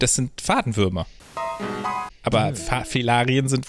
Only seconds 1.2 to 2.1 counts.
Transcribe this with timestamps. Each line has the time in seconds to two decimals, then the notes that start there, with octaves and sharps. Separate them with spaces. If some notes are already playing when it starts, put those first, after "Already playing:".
1.37 E5 A#5 C6 D#6
1.60 G#2 B2 G3 G#3
1.84 F#5 G#5 B5 C6 D#6 G#6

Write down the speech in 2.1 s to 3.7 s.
Aber Fa Felarien sind